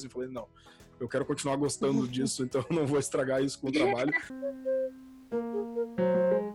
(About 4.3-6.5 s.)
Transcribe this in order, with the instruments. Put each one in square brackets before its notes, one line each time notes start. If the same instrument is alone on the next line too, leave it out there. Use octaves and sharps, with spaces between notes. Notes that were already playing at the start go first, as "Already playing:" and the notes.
Already playing: [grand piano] C4
[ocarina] C#5
C5
[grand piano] A#3 [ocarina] A#4
[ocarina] G#4
A#4
[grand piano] F#3 [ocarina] C5
[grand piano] F#3
G#3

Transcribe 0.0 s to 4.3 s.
Assim, falei, não, eu quero continuar gostando disso, então eu não vou estragar isso com o trabalho.